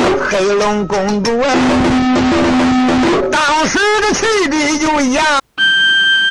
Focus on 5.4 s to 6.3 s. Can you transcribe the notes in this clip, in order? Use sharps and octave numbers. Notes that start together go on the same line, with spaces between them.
G6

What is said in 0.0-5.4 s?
黑龙公主啊，当时的气的就牙